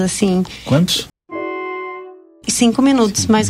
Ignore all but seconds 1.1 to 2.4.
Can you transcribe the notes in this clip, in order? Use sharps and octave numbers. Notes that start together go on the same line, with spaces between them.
E4 F#4 G#4 D5 C6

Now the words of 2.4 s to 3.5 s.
Cinco minutos, mais